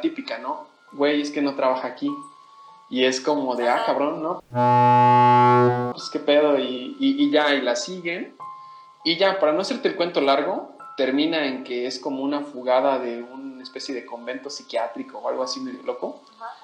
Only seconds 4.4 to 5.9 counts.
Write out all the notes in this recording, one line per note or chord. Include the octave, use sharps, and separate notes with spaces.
B2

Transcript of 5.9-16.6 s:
Pues qué pedo. Y, y, ya, y la siguen. Y ya, para no hacerte el cuento largo, termina en que es como una fugada de una especie de convento psiquiátrico o algo así medio loco.